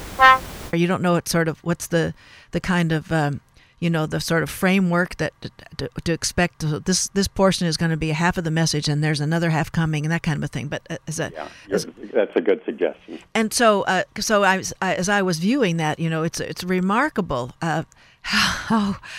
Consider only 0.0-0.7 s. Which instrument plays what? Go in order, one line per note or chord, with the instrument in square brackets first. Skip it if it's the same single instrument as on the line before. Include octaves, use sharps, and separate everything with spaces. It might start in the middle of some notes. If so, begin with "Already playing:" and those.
[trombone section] C4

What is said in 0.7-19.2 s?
You don't know what sort of what's the the kind of um, you know the sort of framework that to, to expect this this portion is going to be a half of the message and there's another half coming and that kind of a thing. But uh, as a yeah, as, that's a good suggestion. And so uh, so I, I, as I was viewing that you know it's it's remarkable uh, how